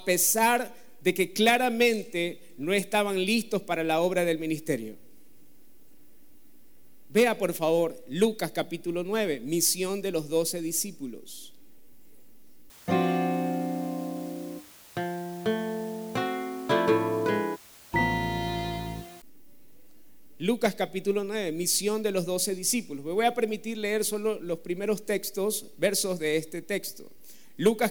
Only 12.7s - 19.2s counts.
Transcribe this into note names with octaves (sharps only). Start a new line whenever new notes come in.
F3 C4 D4 F4 F#4
F3
A3
C4 F#4
F3 A3 D4 E4
A2 A3
G#3 B4
A1 F3 B3 F4 A#5 B6